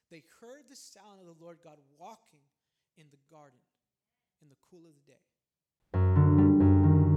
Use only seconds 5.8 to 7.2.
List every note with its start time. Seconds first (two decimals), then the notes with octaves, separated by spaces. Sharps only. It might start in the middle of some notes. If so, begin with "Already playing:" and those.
5.94 F#2
6.16 D3
6.38 G3
6.60 F#2
6.83 D#3